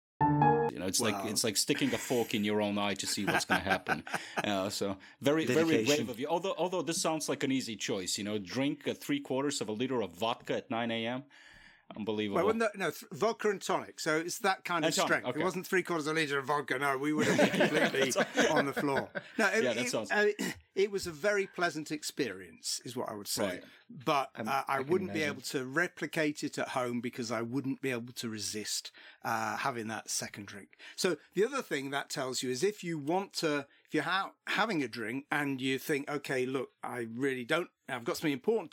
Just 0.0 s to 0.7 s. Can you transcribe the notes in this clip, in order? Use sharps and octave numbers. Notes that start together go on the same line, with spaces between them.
D3 A5
A#3 G#5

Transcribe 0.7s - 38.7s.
You know, it's wow. like it's like sticking a fork in your own eye to see what's going to happen. Uh, so very Dedication. very brave of you. Although although this sounds like an easy choice, you know, drink three quarters of a liter of vodka at 9 a.m. Unbelievable. Well, no, no th- vodka and tonic. So it's that kind of strength. Okay. It wasn't three quarters of a liter of vodka. No, we would have been completely on the floor. No, it, yeah, that sounds. Uh, it was a very pleasant experience, is what I would say. Right. But uh, I, I wouldn't imagine. be able to replicate it at home because I wouldn't be able to resist uh, having that second drink. So the other thing that tells you is if you want to, if you're ha- having a drink and you think, okay, look, I really don't, I've got something important